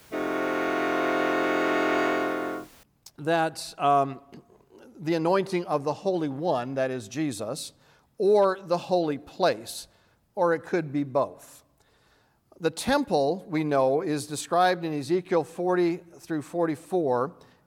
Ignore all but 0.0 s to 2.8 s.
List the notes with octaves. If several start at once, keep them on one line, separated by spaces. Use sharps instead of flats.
C3 F3 A3 D#4 F4 F#4